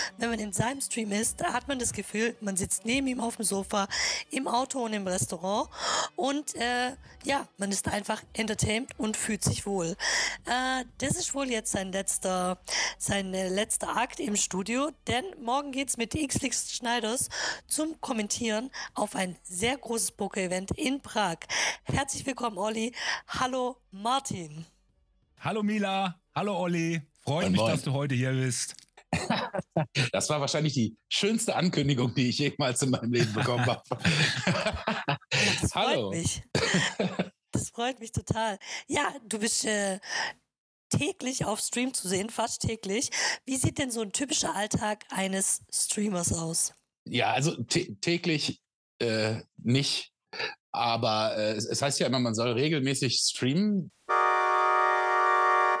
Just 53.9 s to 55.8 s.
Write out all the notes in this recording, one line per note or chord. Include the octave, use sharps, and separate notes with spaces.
F#4 G#4 A#4 D5 D#5 D6